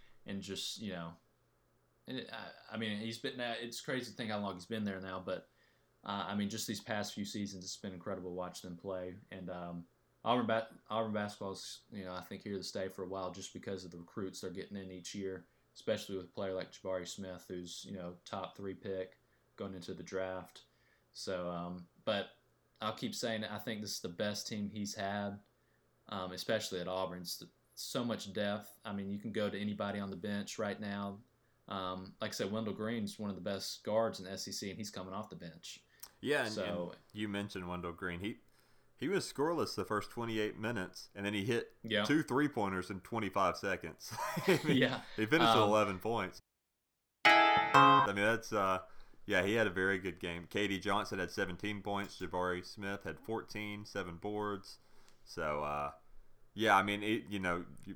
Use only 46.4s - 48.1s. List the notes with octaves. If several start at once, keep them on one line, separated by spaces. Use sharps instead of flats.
E4 G#4 A4 D#5 F#5
C#3 C5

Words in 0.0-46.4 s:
and just you know, and it, I, I mean he's been. It's crazy to think how long he's been there now, but uh, I mean just these past few seasons, it's been incredible to watch them play. And um, Auburn, ba- Auburn basketball's you know I think here to stay for a while just because of the recruits they're getting in each year, especially with a player like Jabari Smith, who's you know top three pick going into the draft. So, um, but I'll keep saying. I think this is the best team he's had, um, especially at Auburn. It's so much depth. I mean, you can go to anybody on the bench right now. Um, like I said, Wendell Green's one of the best guards in the SEC, and he's coming off the bench. Yeah, and, So- and you mentioned Wendell Green. He he was scoreless the first 28 minutes, and then he hit Yeah. two three pointers in 25 seconds. I mean, Yeah. he finished with Um, 11 points.